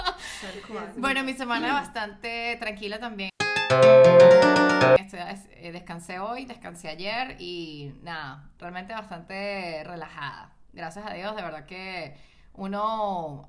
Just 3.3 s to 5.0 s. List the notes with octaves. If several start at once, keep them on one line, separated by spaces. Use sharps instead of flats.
G#4
A5
C3
A3
F3
F#3
A#4
D4
D4
A#4
C3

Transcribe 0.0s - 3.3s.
Bueno, mi semana bastante tranquila también.